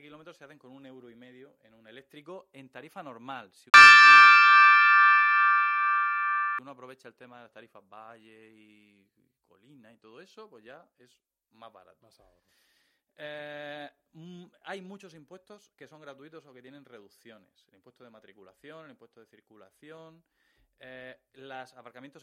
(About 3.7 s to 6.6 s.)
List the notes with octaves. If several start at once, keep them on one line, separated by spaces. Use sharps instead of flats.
D6 F6 G6 A6 D7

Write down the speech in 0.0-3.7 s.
kilómetros se hacen con un euro y medio en un eléctrico en tarifa normal. Si